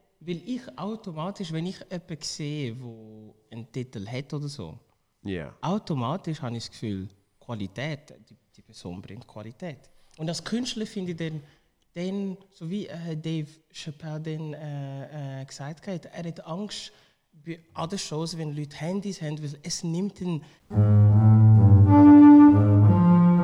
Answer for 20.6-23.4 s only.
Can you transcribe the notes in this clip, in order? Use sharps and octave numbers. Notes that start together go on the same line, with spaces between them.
G#2
A2
G2
D4
G#2
F3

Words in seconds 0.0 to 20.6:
weil ich automatisch, wenn ich jemanden sehe, der einen Titel hat oder so, Ja. automatisch habe ich das Gefühl, Qualität, die, die Person bringt Qualität. Und als Künstler finde ich dann, dann so wie äh, Dave Chappelle dann, äh, äh, gesagt hat, er hat Angst bei anderen Shows, wenn Leute Handys haben, weil es nimmt ihnen